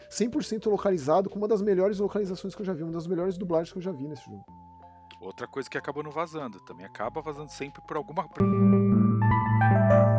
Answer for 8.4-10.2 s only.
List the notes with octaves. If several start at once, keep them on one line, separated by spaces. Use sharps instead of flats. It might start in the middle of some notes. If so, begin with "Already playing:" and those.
Already playing: A2 G3 D6
G3
G3
A2
A2
A5
A2 B5
B5
A5
A2
G5
G3 E5
A2 D5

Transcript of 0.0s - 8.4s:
100% localizado, com uma das melhores localizações que eu já vi, uma das melhores dublagens que eu já vi nesse jogo. Outra coisa que acabou não vazando, também acaba vazando sempre por alguma. Por